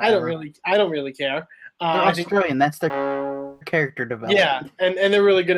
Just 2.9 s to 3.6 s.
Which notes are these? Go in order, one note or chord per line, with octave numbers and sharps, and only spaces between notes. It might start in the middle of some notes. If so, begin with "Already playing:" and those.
Already playing: C#3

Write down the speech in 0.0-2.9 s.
I don't really I don't really care. Uh, They're think Australian. That's their